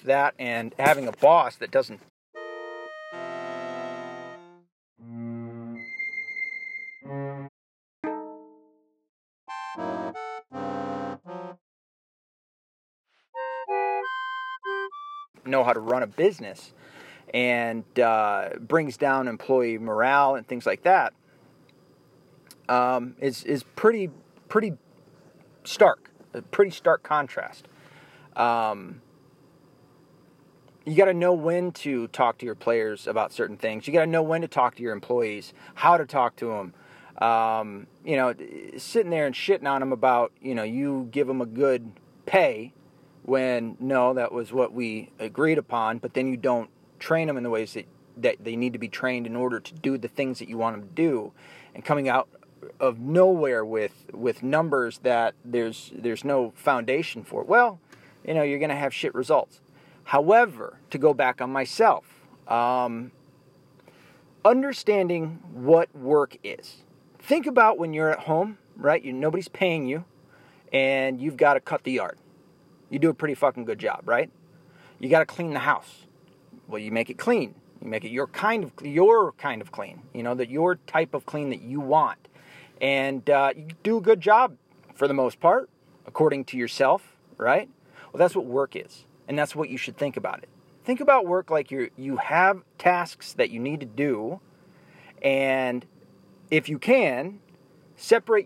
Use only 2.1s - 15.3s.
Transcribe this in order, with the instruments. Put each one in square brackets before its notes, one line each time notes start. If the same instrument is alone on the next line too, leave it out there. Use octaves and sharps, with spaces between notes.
[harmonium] F4 A4 A#4 [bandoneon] D#5
[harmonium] C3 B3 [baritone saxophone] F3 [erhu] E5
[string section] A#2
C7
C#3
[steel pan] D#4 A4
[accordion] G5 A5 C6
F#2 A2 F#3 A#3 D#4 E4
A4 F#5
G2 C#3 C4
F3 F#3
[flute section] C5 A#5
G4 B4 F5 G#5
C6 G6
G4 C6 G6
D6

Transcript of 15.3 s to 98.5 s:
know how to run a business and uh, brings down employee morale and things like that um, is is pretty pretty stark, a pretty stark contrast. Um, you got to know when to talk to your players about certain things. You got to know when to talk to your employees, how to talk to them. Um, you know, sitting there and shitting on them about, you know, you give them a good pay when no, that was what we agreed upon, but then you don't train them in the ways that, that they need to be trained in order to do the things that you want them to do. And coming out of nowhere with with numbers that there's there's no foundation for. Well, you know, you're going to have shit results. However, to go back on myself, um, understanding what work is. Think about when you're at home, right? You, nobody's paying you, and you've got to cut the yard. You do a pretty fucking good job, right? You got to clean the house. Well, you make it clean. You make it your kind of your kind of clean. You know that your type of clean that you want, and uh, you do a good job for the most part, according to yourself, right? Well, that's what work is. And that's what you should think about it. Think about work like you you have tasks that you need to do and if you can, separate